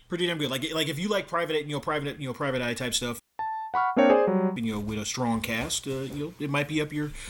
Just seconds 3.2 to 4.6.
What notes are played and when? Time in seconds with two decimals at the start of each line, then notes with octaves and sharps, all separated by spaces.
3.39 A5
3.74 F#5 B5 C#6 F6
3.96 A#3 C4 D4 A#4 C#5 G5
4.10 G#4 C5 D5 G#5
4.27 F#3 G3